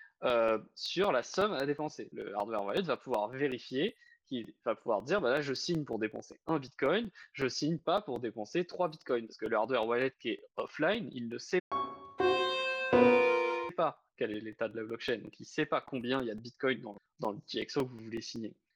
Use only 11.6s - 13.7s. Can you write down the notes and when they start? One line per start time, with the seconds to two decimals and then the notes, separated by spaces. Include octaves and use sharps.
11.72 C#6
12.20 F#4 C5
12.93 B3 F4 A#4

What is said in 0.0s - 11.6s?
euh, sur la somme à dépenser. Le hardware wallet va pouvoir vérifier qui va pouvoir dire bah là je signe pour dépenser un bitcoin, je signe pas pour dépenser trois bitcoins parce que le hardware wallet qui est offline, il ne sait